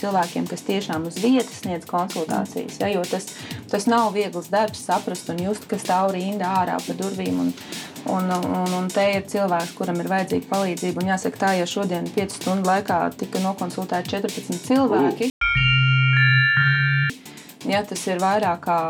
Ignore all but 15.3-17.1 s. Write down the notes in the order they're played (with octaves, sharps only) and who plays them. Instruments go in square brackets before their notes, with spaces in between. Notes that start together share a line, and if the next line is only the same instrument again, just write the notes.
[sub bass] F1 [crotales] F6 C#7 D7
[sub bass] C3 [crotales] A#6 F7
[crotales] G#6 A6
[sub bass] C#3 [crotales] F6 G6 A#6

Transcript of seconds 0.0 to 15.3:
cilvēkiem, kas tiešām uz vietas sniedz konsultācijas. Ja, jo tas, tas nav viegls darbs saprast un just, kas stāv rindā ārā pa durvīm. Un, un, un, un te ir cilvēks, kuram ir vajadzīga palīdzība. Un jāsaka, tā, ja šodien 5 stundu laikā tika nokonsultēti 14 cilvēki.